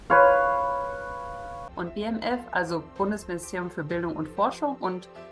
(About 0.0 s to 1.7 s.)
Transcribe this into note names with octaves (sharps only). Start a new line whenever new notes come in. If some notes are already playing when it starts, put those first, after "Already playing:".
B4 C#5 F5